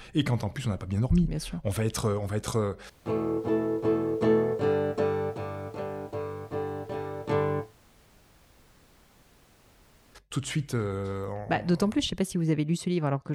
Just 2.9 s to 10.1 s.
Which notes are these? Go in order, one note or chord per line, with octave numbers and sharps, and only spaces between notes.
E2 B2 A3 E4 A4
E2 B2 A3 E4 A4
E2 B2 A3 E4 A4
E2 B2 A3 E4 A4
G2 D3 G3
G2 D3 G3
G2 D3 G3
G2 D3 G3
G2 D3 G3
G2 D3 G3
G2 D3 G3
G2 D3 G3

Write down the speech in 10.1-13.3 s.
tout de suite. Bah, d'autant plus, je ne sais pas si vous avez lu ce livre, alors que